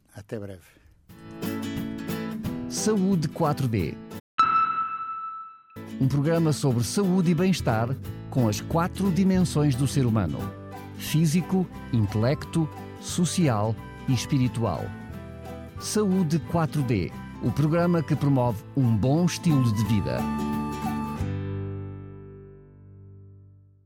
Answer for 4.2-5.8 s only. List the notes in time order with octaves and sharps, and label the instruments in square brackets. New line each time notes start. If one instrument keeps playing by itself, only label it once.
[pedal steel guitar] E6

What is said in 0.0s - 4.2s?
Até breve. Saúde 4D